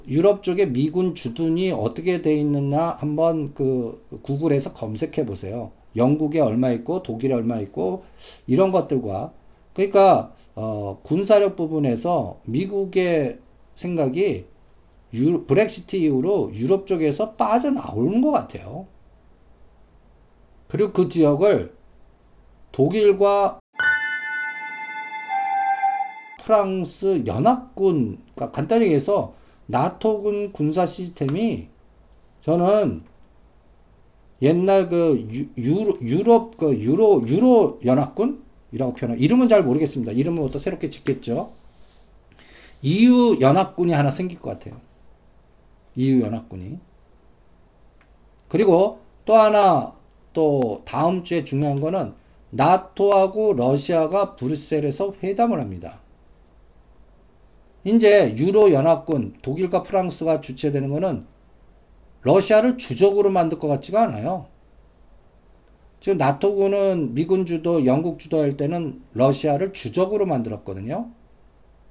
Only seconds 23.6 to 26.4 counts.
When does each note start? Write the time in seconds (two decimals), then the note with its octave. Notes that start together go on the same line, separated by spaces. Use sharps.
23.80 A5 F#6 A6 C7
25.30 G5